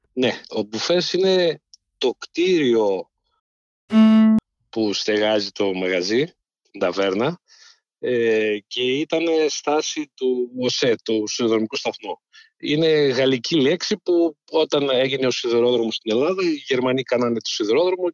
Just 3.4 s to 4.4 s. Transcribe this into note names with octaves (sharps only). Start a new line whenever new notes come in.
A3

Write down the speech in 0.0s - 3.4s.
Ναι, ο Μπουφές είναι το κτίριο